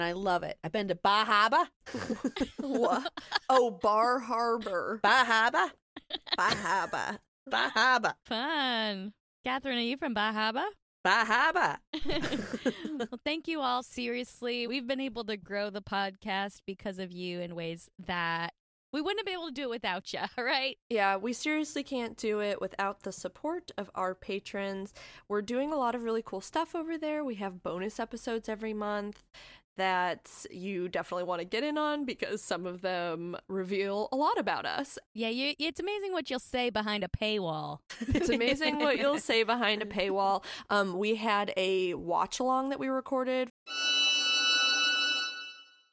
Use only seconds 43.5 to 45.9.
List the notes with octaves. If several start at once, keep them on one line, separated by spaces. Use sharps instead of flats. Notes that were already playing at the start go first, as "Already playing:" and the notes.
E6 F#6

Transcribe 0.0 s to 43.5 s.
I love it. I've been to Bahaba. What? oh, Bar Harbor. Bahaba. Bahaba. Bahaba. Fun. Catherine, are you from Bahaba? Bahaba. well, thank you all. Seriously, we've been able to grow the podcast because of you in ways that we wouldn't have been able to do it without you, all right? Yeah, we seriously can't do it without the support of our patrons. We're doing a lot of really cool stuff over there. We have bonus episodes every month that you definitely want to get in on because some of them reveal a lot about us. Yeah, you, it's amazing what you'll say behind a paywall. It's amazing what you'll say behind a paywall. Um, we had a watch along that we recorded